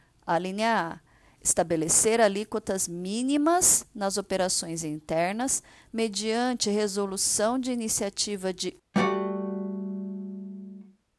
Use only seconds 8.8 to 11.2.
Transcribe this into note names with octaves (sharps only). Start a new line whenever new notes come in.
G3 A3 F#4 D5 F#5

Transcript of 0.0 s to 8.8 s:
A linha A. estabelecer alíquotas mínimas nas operações internas, mediante resolução de iniciativa de